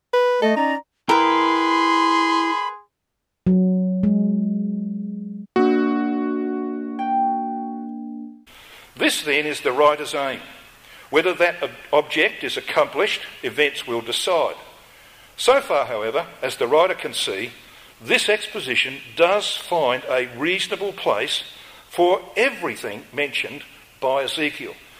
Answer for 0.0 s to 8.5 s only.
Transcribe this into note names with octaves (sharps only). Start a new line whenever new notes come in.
B4
A3 A4 D#5
C#4 D#4 D5 A#5
E4 G#4 A#4 B4 G5 B5 C6
F#3
G#3
A#3 D4 F#4
G5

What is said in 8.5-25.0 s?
This then is the writer's aim. Whether that object is accomplished, events will decide. So far, however, as the writer can see, this exposition does find a reasonable place for everything mentioned by Ezekiel.